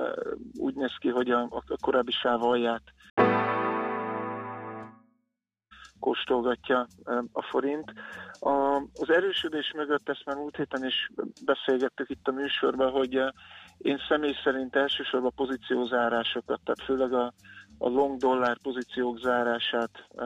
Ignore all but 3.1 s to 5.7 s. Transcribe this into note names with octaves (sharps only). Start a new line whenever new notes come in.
A2 G3 A3 B3